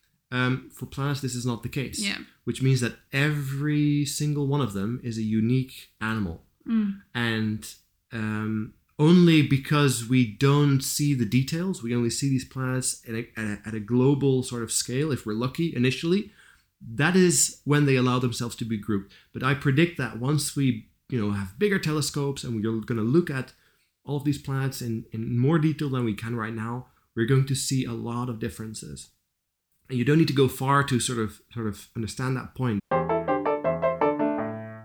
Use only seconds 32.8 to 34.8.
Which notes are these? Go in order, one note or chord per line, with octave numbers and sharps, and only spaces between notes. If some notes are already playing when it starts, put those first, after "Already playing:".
E2 G4 C5
E4 A4
D3 G4 C5
A4 D5
E2 C5 E5
C5 E5
D3 A4 D5
A3 D4
A2